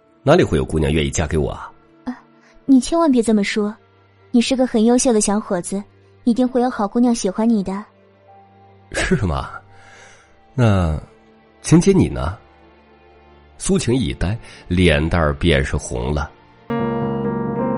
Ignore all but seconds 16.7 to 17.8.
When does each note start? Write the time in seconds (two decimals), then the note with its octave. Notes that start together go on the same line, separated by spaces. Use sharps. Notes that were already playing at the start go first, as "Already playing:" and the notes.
Already playing: C#3 A#3
16.79 C#2
17.01 C#2
17.24 F#3 A#3
17.47 C#3
17.56 A#3
17.59 C4